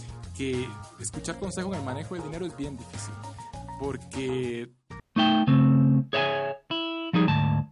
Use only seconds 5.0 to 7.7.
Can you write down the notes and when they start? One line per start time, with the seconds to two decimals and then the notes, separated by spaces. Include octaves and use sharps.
5.16 A3 D#4 E5 G5
5.47 C#3 A3 C4
6.13 G#4 C#5 E5 F#5 G#5
6.71 E4
7.13 F3 G3 D#4 G#4
7.27 D2 G#2 A5